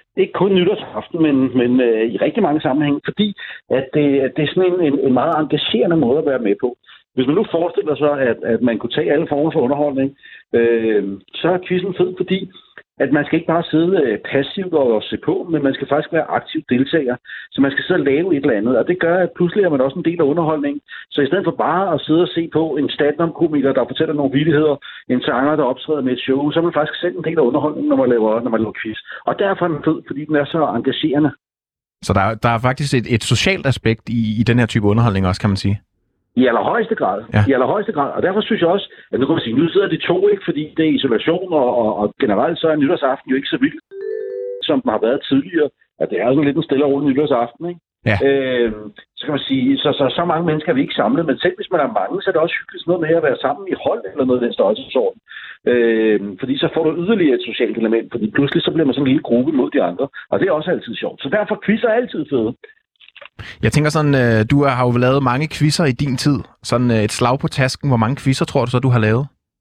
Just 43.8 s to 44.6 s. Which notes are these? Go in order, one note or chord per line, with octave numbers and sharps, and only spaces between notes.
G4
A4
B4
G4
B4